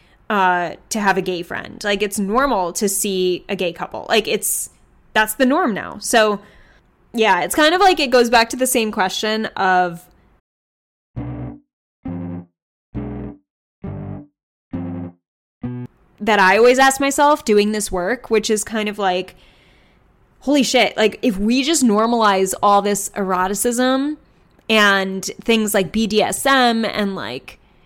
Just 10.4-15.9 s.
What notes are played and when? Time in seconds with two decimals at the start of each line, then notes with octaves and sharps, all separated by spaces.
11.16 C2 B2 B3 D4
12.05 G2 F3 C4
12.95 B1 B2 G#3 D4
13.84 G#1 G2 D3 G3
14.73 G2 F3 C4
15.63 B2 B3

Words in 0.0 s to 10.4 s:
uh, to have a gay friend. Like it's normal to see a gay couple. Like it's that's the norm now. So yeah, it's kind of like it goes back to the same question of